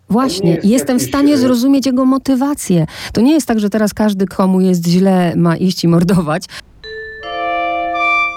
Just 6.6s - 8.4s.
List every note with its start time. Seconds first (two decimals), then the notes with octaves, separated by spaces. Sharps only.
6.84 A4
7.23 E4 C5 D5 F5
7.95 D6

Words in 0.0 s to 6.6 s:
Właśnie, jest jestem jakiś... w stanie y, zrozumieć jego motywację. To nie jest tak, że teraz każdy, komu jest źle, ma iść i mordować,